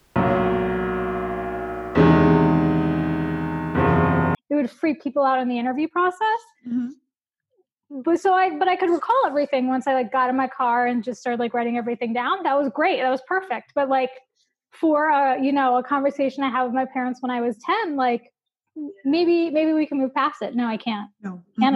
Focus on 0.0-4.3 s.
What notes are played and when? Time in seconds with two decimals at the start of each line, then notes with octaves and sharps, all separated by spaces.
0.16 B1 A#2 F#3
1.95 E2 C3 D#3 G#3
3.75 F#1 E2 C3 F3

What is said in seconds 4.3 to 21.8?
it would freak people out in the interview process. Mm-hmm. but so i but i could recall everything once i like got in my car and just started like writing everything down. That was great. That was perfect. But like for a you know a conversation i had with my parents when i was 10 like maybe maybe we can move past it. No i can't. No. Can't